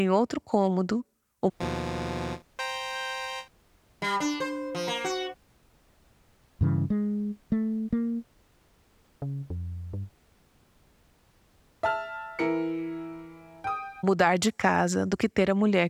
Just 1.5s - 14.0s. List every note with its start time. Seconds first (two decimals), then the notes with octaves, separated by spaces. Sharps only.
1.60 D#2 B2 F3
2.59 C5 G5 A#5
4.02 G3
4.20 D4
4.40 C5
4.75 F3
4.88 A#3
5.05 F#4
6.61 G2 C#3 E3
6.90 G#3
7.52 A3
7.93 A#3
9.22 C#3
9.50 F2
9.93 G2
11.83 E5 A5 F6
12.39 E3 E4 A#4 C#7
13.64 G5 D#6